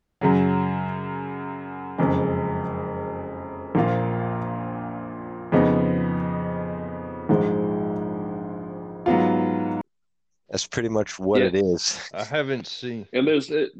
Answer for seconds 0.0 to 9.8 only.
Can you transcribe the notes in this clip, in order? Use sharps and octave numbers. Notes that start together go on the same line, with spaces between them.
F#2 C#3 F#3
F#1 F2 C#3 G#3
A#1 A#2 F3 A#3 F4
F2 C#3 F3 B3 D#4
A#1 G#2 F3 G#3
G#2 F#3 B3 F4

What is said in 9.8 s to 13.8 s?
That's pretty much what Yeah. it is. I haven't seen And there's it,